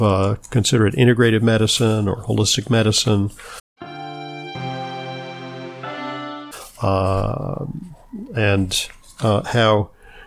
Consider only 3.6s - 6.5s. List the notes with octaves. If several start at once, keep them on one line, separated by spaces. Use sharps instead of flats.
D3 F4 G5
C3 F3 G4
D4 E5 F#5 A5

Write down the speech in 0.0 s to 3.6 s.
uh, considered integrative medicine or holistic medicine,